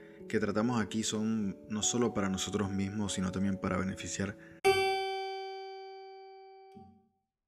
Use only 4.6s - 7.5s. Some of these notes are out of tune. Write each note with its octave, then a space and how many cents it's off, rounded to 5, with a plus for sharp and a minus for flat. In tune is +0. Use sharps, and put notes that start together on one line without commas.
G4 -30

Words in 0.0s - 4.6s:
que tratamos aquí son no solo para nosotros mismos, sino también para beneficiar